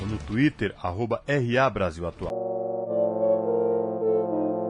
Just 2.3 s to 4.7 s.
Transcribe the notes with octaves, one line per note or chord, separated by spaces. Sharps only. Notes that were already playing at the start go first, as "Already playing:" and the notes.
Already playing: A#2 F#3
A2 F3 D5
C#5
A#4
A2 F3 A4
D#4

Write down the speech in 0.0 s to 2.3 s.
No Twitter, arroba RA Brasil Atual.